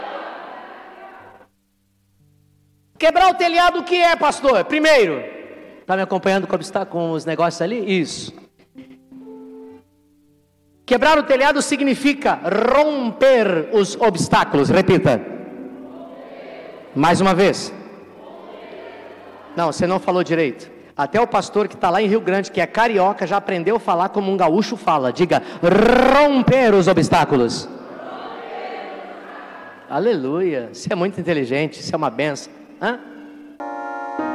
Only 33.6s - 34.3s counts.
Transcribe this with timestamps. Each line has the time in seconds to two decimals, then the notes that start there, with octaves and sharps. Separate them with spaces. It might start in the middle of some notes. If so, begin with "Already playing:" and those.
Already playing: C#4 D4 F4 A#4
34.19 D#4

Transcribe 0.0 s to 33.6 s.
Quebrar o telhado, o que é, pastor? Primeiro, está me acompanhando como está com os negócios ali? Isso. Quebrar o telhado significa romper os obstáculos. Repita. Mais uma vez. Não, você não falou direito. Até o pastor que está lá em Rio Grande, que é carioca, já aprendeu a falar como um gaúcho fala. Diga, romper os obstáculos. Aleluia. Você é muito inteligente, isso é uma benção. Hã?